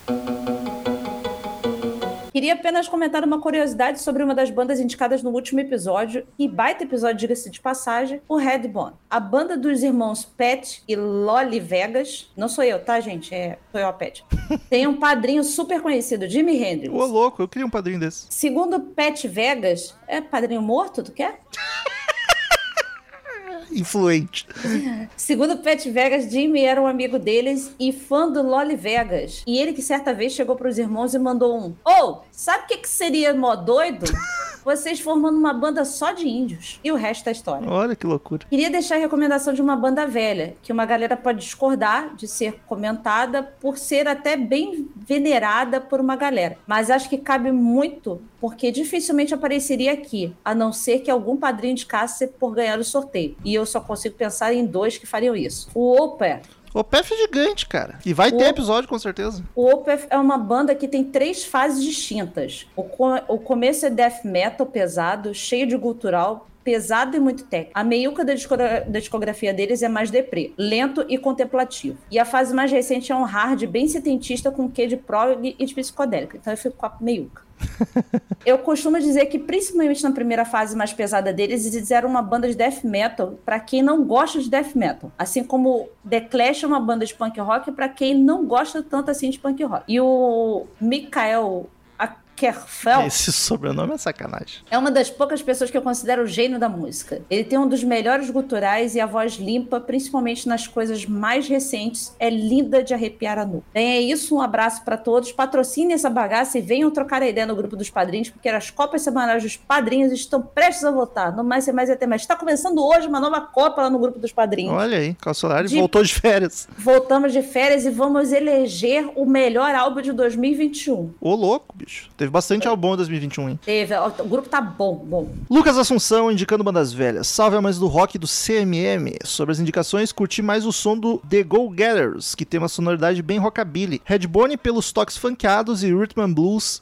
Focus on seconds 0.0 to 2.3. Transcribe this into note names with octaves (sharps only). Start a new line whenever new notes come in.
B2
B2
B2
G#3
B2 B4
G#3
G#3 B4
G#3
A#2 B4
A#2
F#3 B4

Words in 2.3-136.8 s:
Queria apenas comentar uma curiosidade sobre uma das bandas indicadas no último episódio, e baita episódio, diga-se de passagem, o Redbone. A banda dos irmãos Pet e Loli Vegas, não sou eu, tá, gente? É, sou eu a Pet. Tem um padrinho super conhecido, Jimi Hendrix. Ô, louco, eu queria um padrinho desse. Segundo Pet Vegas, é padrinho morto, tu quer? Influente. Segundo Pet Vegas, Jimmy era um amigo deles e fã do Loli Vegas. E ele que certa vez chegou pros irmãos e mandou um: Ô, sabe o que, que seria mó doido? Vocês formando uma banda só de índios. E o resto é história. Olha que loucura. Queria deixar a recomendação de uma banda velha, que uma galera pode discordar de ser comentada por ser até bem venerada por uma galera. Mas acho que cabe muito, porque dificilmente apareceria aqui, a não ser que algum padrinho indicasse por ganhar o sorteio. E eu só consigo pensar em dois que fariam isso. O Opeth O PF é gigante, cara. E vai ter O- episódio, com certeza. O Opeth é uma banda que tem três fases distintas. O, co- o começo é death metal pesado, cheio de gutural, pesado e muito técnico. A meiuca da, discogra- da discografia deles é mais deprê, lento e contemplativo. E a fase mais recente é um hard bem setentista com quê de prog e de psicodélica. Então eu fico com a meiuca. Eu costumo dizer que, principalmente na primeira fase mais pesada deles, eles eram uma banda de death metal pra quem não gosta de death metal. Assim como The Clash é uma banda de punk rock pra quem não gosta tanto assim de punk rock. E o Mikael Ackerfeld Esse sobrenome é sacanagem. é uma das poucas pessoas que eu considero o gênio da música. Ele tem um dos melhores guturais e a voz limpa, principalmente nas coisas mais recentes. É linda de arrepiar a nuca. Bem, é isso. Um abraço pra todos. Patrocinem essa bagaça e venham trocar a ideia no grupo dos padrinhos, porque as copas semanais dos padrinhos estão prestes a voltar. No mais, é mais e até mais. Está começando hoje uma nova copa lá no grupo dos padrinhos. Olha aí, Calçolari De- voltou de férias. Voltamos de férias e vamos eleger o melhor álbum de 2021. Ô, louco, bicho. Teve bastante álbum em 2021, hein? Teve, o grupo tá bom, bom. Lucas Assunção indicando bandas velhas. Salve amantes do rock do CMM. Sobre as indicações, curti mais o som do The Go Getters, que tem uma sonoridade bem rockabilly. Redbone pelos toques funkeados e rhythm and blues.